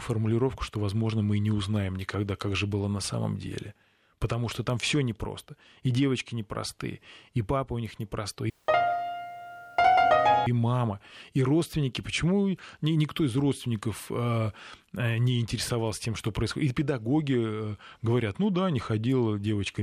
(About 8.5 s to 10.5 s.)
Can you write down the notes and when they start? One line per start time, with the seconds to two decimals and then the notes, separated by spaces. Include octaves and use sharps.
8.68 D#5
8.74 F5
9.78 F5
9.84 F#5
9.97 F5
10.11 D#5
10.26 G#5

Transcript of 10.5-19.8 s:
и мама, и родственники. Почему ни, никто из родственников э, э, не интересовался тем, что происходит? И педагоги э, говорят, ну да, не ходила девочка